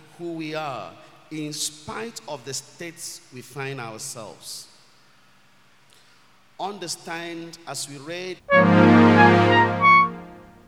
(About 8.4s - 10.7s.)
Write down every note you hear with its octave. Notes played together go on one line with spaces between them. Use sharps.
G#2 F3 A#3 C#5
G#5
A#5
C#6